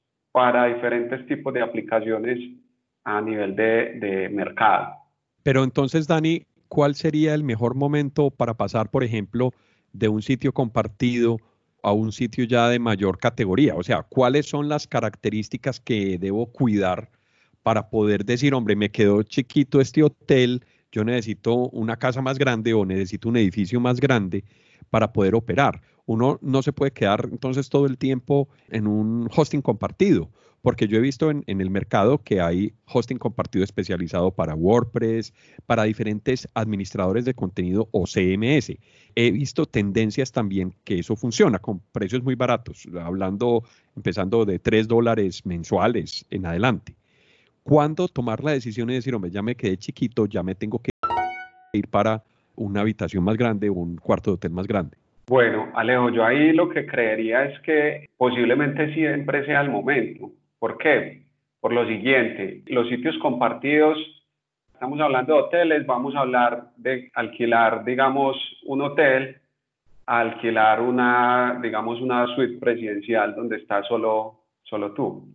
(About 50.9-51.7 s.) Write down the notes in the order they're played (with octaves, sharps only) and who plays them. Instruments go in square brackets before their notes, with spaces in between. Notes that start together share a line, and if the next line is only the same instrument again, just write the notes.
[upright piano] E6
A#5
F#5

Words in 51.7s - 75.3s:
ir para una habitación más grande o un cuarto de hotel más grande? Bueno, Alejo, yo ahí lo que creería es que posiblemente siempre sea el momento. ¿Por qué? por lo siguiente, los sitios compartidos, estamos hablando de hoteles, vamos a hablar de alquilar, digamos, un hotel, alquilar una, digamos, una suite presidencial donde está solo, solo tú.